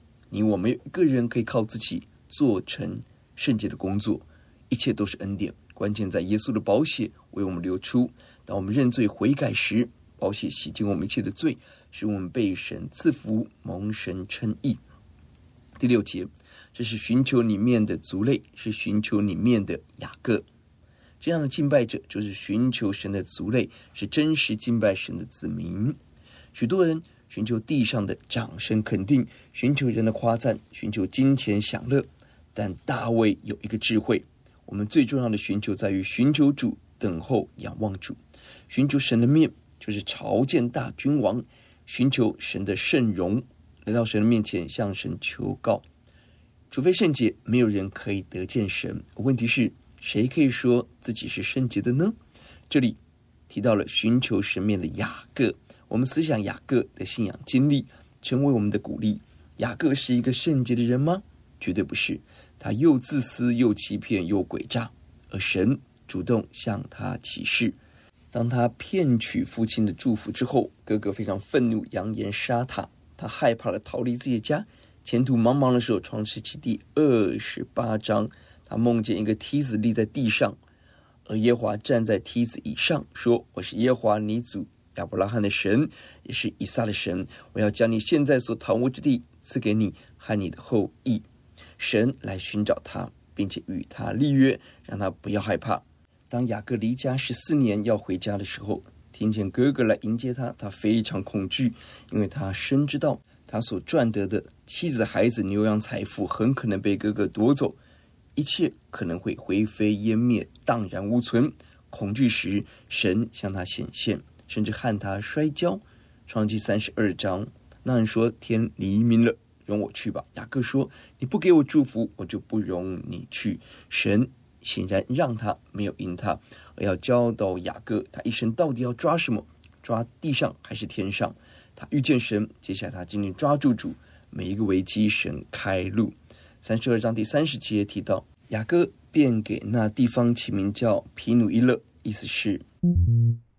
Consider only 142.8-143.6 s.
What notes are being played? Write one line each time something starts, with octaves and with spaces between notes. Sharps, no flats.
F3
F2
A#2